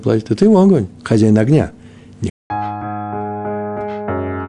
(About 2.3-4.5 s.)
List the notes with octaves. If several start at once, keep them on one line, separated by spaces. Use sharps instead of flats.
G#2 G#5
G#2
G#3
G#3
G#3
F#2